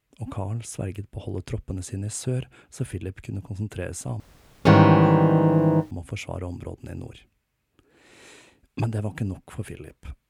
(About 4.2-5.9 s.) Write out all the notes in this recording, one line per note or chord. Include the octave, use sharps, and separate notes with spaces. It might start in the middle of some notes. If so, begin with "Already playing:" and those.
G#2 D#3 E3 G3 C#4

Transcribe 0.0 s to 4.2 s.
og Carl sverget på å holde troppene sine i sør, så Philip kunne konsentrere seg